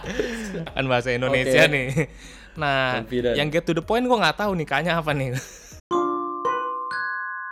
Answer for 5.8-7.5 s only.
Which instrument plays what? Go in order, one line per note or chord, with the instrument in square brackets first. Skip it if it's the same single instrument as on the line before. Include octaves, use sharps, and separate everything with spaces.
[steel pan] D4 F4 [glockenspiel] C6 D6
[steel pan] B4 [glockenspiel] C6
[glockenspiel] F#6 G#6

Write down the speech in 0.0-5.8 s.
kan bahasa Indonesia Oke. nih. Nah, Confident. yang get to the point gue nggak tahu nih kayaknya apa nih.